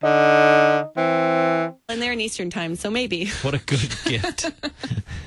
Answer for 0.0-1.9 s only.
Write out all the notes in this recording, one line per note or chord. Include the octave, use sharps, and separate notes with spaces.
D3 D#4
E3 C4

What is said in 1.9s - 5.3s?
and they're in Eastern time, so maybe. what a good gift.